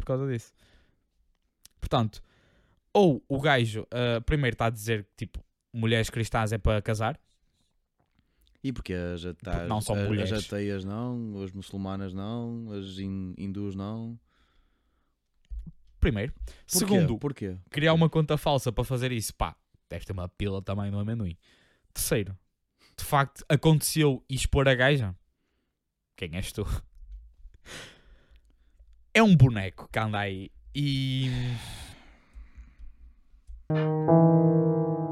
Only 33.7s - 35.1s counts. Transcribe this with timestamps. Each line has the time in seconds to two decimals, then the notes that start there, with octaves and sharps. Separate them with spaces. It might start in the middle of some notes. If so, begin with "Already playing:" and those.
Already playing: D#3
34.08 E3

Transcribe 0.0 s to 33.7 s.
por causa disso. Portanto, ou o gajo ah, primeiro está a dizer que tipo, mulheres cristãs é para casar, E porque as, atas, não são as, mulheres. as ateias não, as muçulmanas não, as hin- hindus não. primeiro. Porquê? Segundo, Porquê? criar uma conta falsa para fazer isso, pá, deve ter uma pila também no amendoim. Terceiro, de facto aconteceu expor a gaja. Quem és tu? É um boneco que anda aí e.